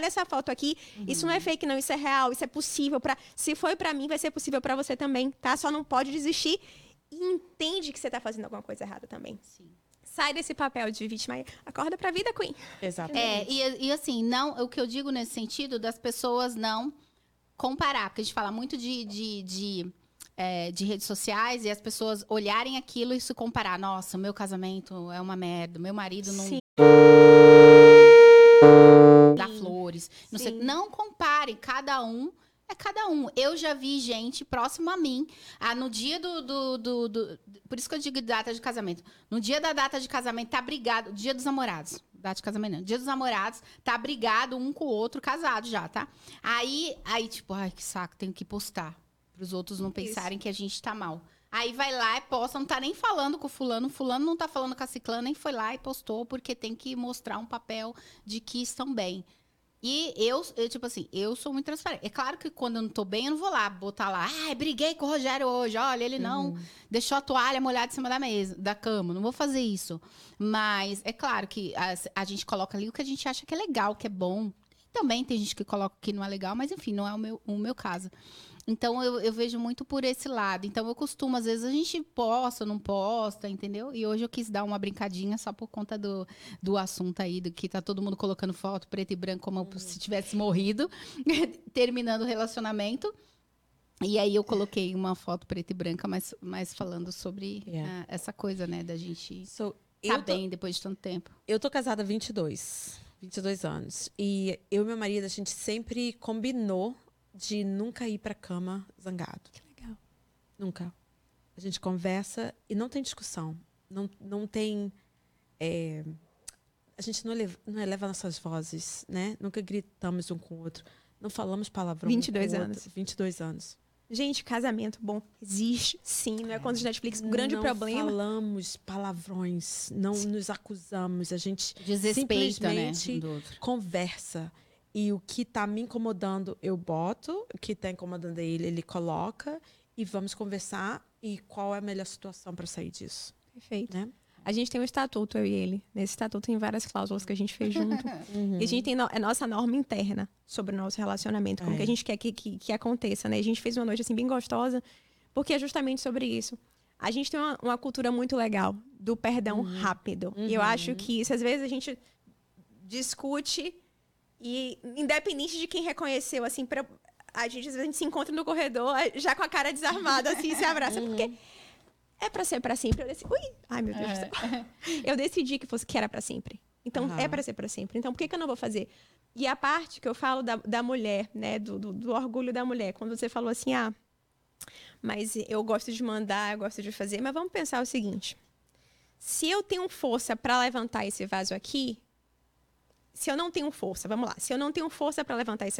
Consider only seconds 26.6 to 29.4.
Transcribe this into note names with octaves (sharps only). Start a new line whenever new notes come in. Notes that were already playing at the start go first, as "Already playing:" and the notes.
D3 A#4
D3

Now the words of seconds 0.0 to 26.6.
essa foto aqui. Isso não é fake, não, isso é real, isso é possível. Pra... Se foi pra mim, vai ser possível pra você também, tá? Só não pode desistir e entende que você tá fazendo alguma coisa errada também. Sim. Sai desse papel de vítima e acorda pra vida, Queen. Exatamente. É, e, e assim, não, o que eu digo nesse sentido das pessoas não comparar, porque a gente fala muito de, de, de, é, de redes sociais e as pessoas olharem aquilo e se comparar. Nossa, meu casamento é uma merda, meu marido não Sim.